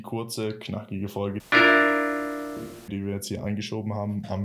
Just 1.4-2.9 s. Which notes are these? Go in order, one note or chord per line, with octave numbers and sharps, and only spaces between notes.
D4 E4 F4 A#4